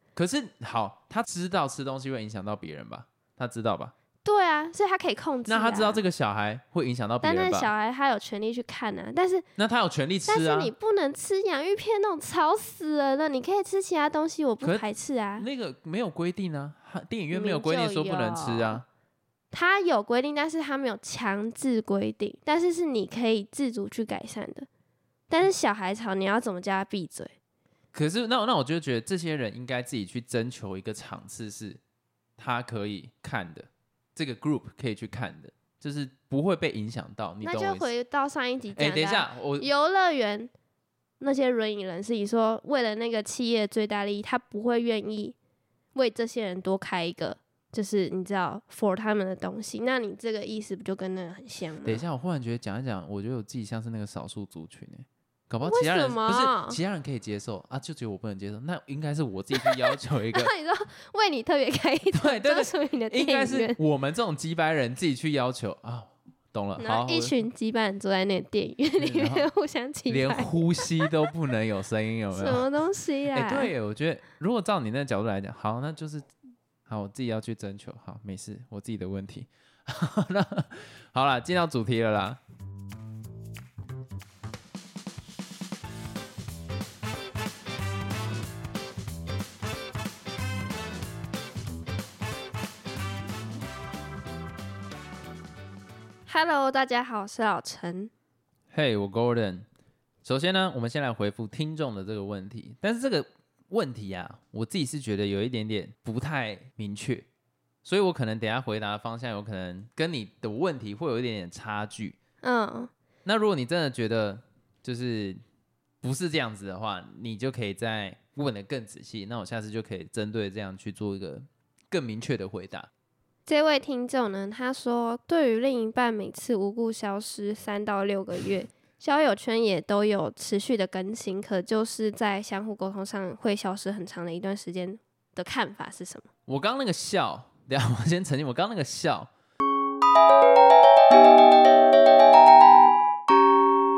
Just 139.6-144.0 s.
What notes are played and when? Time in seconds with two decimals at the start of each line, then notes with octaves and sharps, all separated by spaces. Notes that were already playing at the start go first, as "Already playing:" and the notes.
Already playing: C#4 G#4 C#6
140.02 B5 D#6
140.15 E5 G#5
140.29 C#5
140.42 B4
140.56 G5 A#5
140.70 E5 G#5
140.83 C#5 E5
140.97 D#5 G5
141.11 B3 D#4 G4 E5 G#5
141.24 D#5 G5
141.38 D#5 G5
141.52 D#5 G5
141.65 C#5 E5
141.93 C#5 E5
142.06 D#5 G5
142.19 E5 G#5
142.33 G5 A#5
142.47 G5 A#5
142.61 G#5 B5
143.28 C#4 G4 A#5 C#6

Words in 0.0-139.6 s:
可是好，他知道吃东西会影响到别人吧？他知道吧？对啊，所以他可以控制、啊。那他知道这个小孩会影响到别但人吧？那小孩他有权利去看啊，但是那他有权利吃啊。但是你不能吃洋芋片那种吵死人了，你可以吃其他东西，我不排斥啊。那个没有规定啊，他电影院没有规定说不能吃啊。他有规定，但是他没有强制规定，但是是你可以自主去改善的。但是小孩吵，你要怎么叫他闭嘴？可是那那我就觉得这些人应该自己去征求一个场次，是他可以看的，这个 group 可以去看的，就是不会被影响到。你那就？回到上一集讲哎、的啊、等一下，我游乐园那些轮椅人士，你说为了那个企业最大利益，他不会愿意为这些人多开一个，就是你知道 for 他们的东西。那你这个意思不就跟那个很像吗？等一下，我忽然觉得讲一讲，我觉得我自己像是那个少数族群哎、搞不好其他人不是其他人可以接受啊，就只有我不能接受，那应该是我自己去要求一个， 那你说为你特别开一 对对对专属于你的电应该是，我们这种鸡掰人自己去要求啊，懂了，好，然后一群羁绊人坐在那个电影院里面互相起连，呼吸都不能有声音，有没有？什么东西哎、啊？对，我觉得如果照你那个角度来讲，好，那就是好，我自己要去征求，好，没事，我自己的问题。那好了，进到主题了啦。Hello，大家好，我是老陈。嘿、我 Golden。首先呢，我们先来回复听众的这个问题，但是这个问题啊，我自己是觉得有一点点不太明确，所以我可能等下回答的方向有可能跟你的问题会有一点点差距。嗯，那如果你真的觉得就是不是这样子的话，你就可以再问的更仔细。那我下次就可以针对这样去做一个更明确的回答。这位听众呢，他说，对于另一半每次无故消失三到六个月，交友圈也都有持续的更新，可就是在相互沟通上会消失很长的一段时间的看法是什么？我刚刚那个笑，等一下我先澄清，我刚刚那个笑